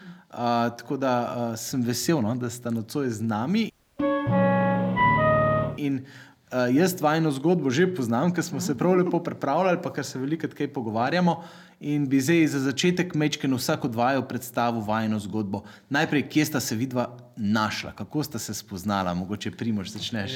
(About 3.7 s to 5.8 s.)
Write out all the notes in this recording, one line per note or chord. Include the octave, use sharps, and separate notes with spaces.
D4 C#5
A#2 C#3 F#3 C#4
A1 D2 B5
D#5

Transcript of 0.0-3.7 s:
Uh, tako da uh, sem vesel, no, da ste nocoj z nami.